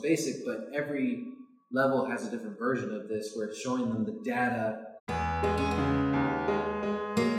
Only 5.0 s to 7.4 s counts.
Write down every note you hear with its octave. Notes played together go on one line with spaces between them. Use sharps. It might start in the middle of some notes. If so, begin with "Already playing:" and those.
E2 B3
G#3 B3
C#4
B3
C#3
D#2
G#3
G#3
F#3 A#3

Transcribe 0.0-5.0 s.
basic, but every level has a different version of this where it's showing them the data